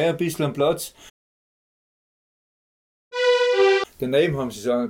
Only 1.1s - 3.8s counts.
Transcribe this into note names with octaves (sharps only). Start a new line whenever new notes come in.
B4
G4